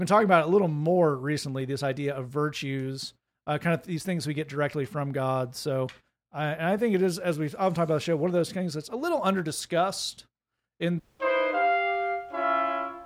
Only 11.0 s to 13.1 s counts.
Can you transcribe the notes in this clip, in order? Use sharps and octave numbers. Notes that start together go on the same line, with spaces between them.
D#4 E4 B4 C5
G4 F5
C#4 E4 F4 C#5 E5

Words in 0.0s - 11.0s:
been talking about it a little more recently. This idea of virtues, uh, kind of these things we get directly from God. So, I I think it is, as we've often talked about the show, one of those things that's a little under discussed in